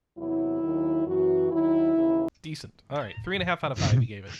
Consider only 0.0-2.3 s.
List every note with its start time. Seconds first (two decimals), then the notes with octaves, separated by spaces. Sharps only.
0.18 E2 C3 F#3 E4
0.62 D#2 D#3 F#3
1.06 F#2 E3 F#4
1.51 D#2 D#3 F#3 E4
1.95 D#2 C#3 E3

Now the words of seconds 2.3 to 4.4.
Decent. All right, three and a half out of five. He gave it.